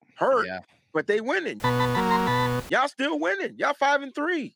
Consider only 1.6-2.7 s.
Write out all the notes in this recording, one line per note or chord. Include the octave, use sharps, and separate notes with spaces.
B2 A5 B5
A5 B5
F#3 A#3 A5 B5
A#5 C6
B2 A5 B5